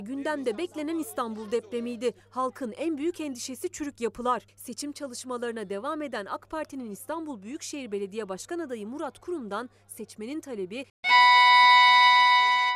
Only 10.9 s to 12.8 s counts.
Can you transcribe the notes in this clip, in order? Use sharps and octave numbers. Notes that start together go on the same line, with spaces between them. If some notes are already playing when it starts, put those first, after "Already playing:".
F#5 B5